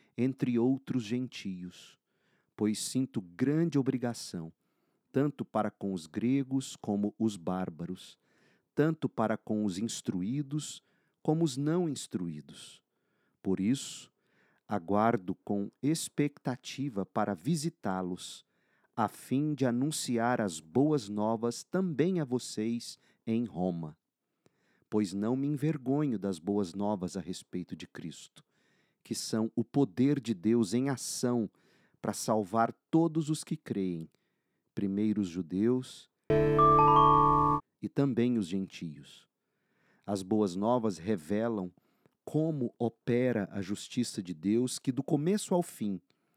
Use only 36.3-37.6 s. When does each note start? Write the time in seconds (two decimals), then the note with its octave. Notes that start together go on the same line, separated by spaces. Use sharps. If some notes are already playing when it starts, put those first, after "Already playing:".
Already playing: D3 A3 E4 A4
36.59 D6
36.79 A5
36.88 B5
36.96 C#6